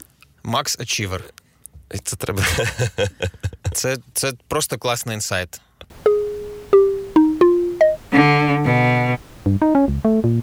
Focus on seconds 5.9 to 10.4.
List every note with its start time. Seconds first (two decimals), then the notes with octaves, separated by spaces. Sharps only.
6.06 G#4
6.73 G4
7.16 D#4
7.41 F4
7.81 D#5
8.12 D3
8.65 B2
9.46 G2
9.62 D#4
9.75 C#4
9.88 C#2
10.05 A3
10.24 A#2